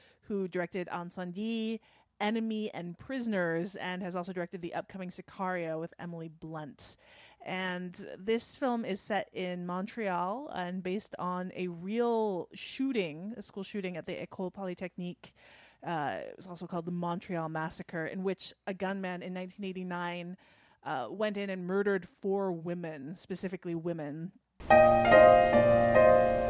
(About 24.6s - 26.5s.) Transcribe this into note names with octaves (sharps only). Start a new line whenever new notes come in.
A#2 D#5 G5
F5
C5 D#5
A#2 D5
C5 D#5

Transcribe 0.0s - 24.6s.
who directed Incendies Enemy and Prisoners, and has also directed the upcoming Sicario with Emily Blunt. And this film is set in Montreal and based on a real shooting, a school shooting at the Ecole Polytechnique. Uh, it was also called the Montreal Massacre, in which a gunman in 1989 uh, went in and murdered four women, specifically women.